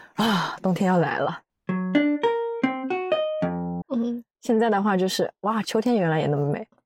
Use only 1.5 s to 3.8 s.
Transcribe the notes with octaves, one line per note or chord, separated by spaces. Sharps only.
F#3
D4
A#4
C4
F#4
D#5
F2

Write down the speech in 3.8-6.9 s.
嗯，现在的话就是哇，秋天原来也那么美。